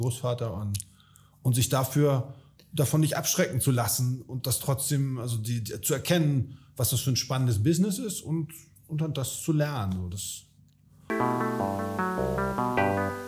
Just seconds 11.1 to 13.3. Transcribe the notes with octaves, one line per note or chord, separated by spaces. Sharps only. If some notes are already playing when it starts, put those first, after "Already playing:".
Already playing: A3 E4 G4
B2
A3
G2
A3
F#3
C2
G3
B2
G2 G4 B4
B3